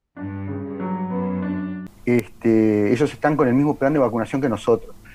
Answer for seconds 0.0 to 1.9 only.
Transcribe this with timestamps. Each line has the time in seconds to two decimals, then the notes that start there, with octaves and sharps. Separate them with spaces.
0.16 G2 D4
0.48 C#3
0.63 G2
0.80 F#3
1.10 F#2 B3
1.42 D4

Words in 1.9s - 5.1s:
Este, ellos están con el mismo plan de vacunación que nosotros.